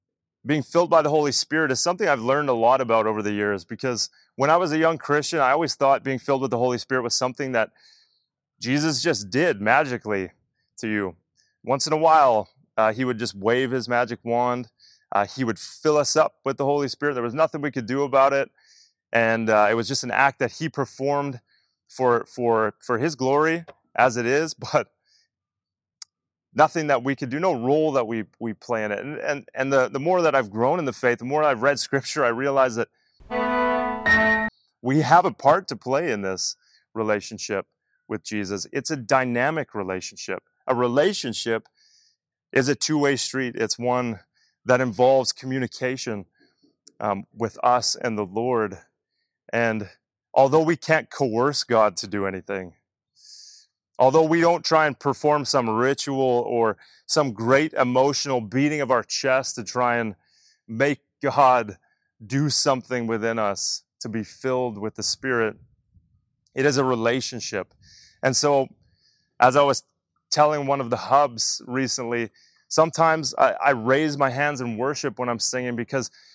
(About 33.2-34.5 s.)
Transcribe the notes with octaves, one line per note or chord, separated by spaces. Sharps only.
A3 B3
A3 A#6